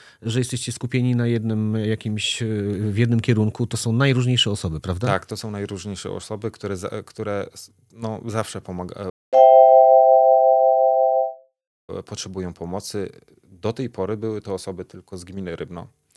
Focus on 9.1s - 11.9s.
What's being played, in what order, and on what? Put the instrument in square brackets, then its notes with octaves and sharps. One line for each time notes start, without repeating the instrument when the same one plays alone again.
[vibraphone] C5 E5 G5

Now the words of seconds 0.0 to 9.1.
że jesteście skupieni na jednym jakimś, y, w jednym kierunku. To są najróżniejsze osoby, prawda? Tak, to są najróżniejsze osoby, które, które no, zawsze pomaga,